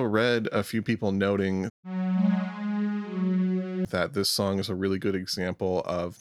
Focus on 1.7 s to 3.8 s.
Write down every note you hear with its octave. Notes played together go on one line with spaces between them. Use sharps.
F#3
G#3
G#3
F#3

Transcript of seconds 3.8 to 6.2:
that this song is a really good example of